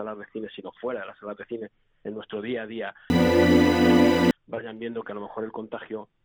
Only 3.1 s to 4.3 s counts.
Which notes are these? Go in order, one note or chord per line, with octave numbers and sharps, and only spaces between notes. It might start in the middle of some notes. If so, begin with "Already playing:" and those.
Already playing: F2 F3 B3 D4 B5
B5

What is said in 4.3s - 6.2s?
vayan viendo que a lo mejor el contagio